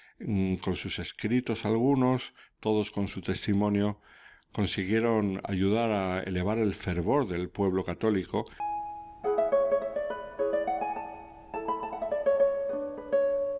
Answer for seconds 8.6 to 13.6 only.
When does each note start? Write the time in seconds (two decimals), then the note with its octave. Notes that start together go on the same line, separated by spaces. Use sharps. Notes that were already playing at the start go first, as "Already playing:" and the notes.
Already playing: E4 G#5
9.24 E4 G#4 B4 F#5
9.38 E5
9.52 C#5
9.71 C#5
9.82 E5
9.96 D5
10.10 B4
10.39 E4 G#4 B4 C#5
10.53 D5
10.67 F#5
10.81 G#5
10.96 A5
11.54 E4 A4 A5
11.68 B5
11.83 A5
11.93 F#5
12.02 E5
12.11 D5
12.26 C#5
12.40 C#5
12.69 D4 F#4 B4
12.97 B4
13.12 C#5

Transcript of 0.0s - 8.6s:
Mm, con sus escritos algunos, todos con su testimonio, consiguieron ayudar a elevar el fervor del pueblo católico